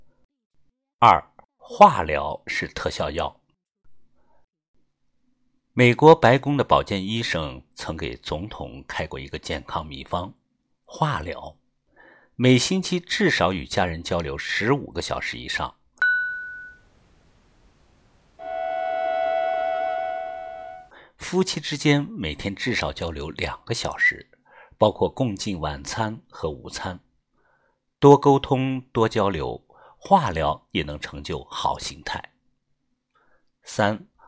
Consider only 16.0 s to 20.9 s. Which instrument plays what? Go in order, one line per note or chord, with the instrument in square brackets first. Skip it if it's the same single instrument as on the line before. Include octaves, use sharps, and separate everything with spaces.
[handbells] F#6
[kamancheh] E5 F#5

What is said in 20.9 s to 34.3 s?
夫妻之间每天至少交流两个小时，包括共进晚餐和午餐。多沟通，多交流，化疗也能成就好心态。三，